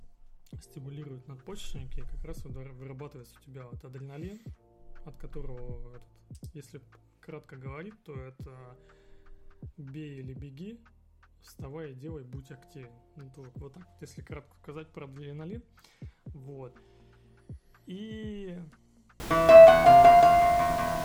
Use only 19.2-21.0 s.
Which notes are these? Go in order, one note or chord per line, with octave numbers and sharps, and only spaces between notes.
E3
E2 E5
E2 F#5
C3 F5
E2 F5
E2 F5
E2
E2
E2